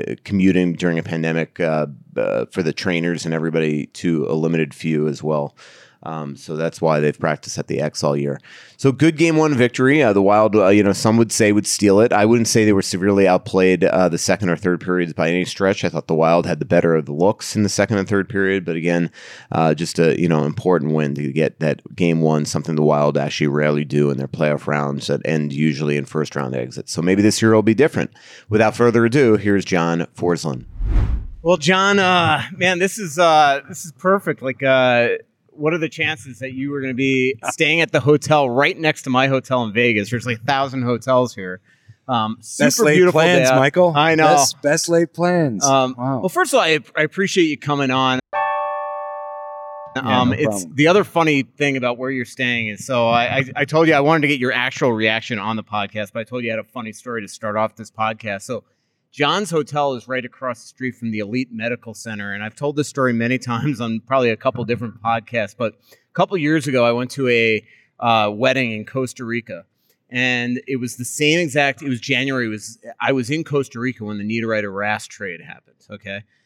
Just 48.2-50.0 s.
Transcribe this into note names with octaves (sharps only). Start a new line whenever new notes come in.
D5 G5 A5 C#6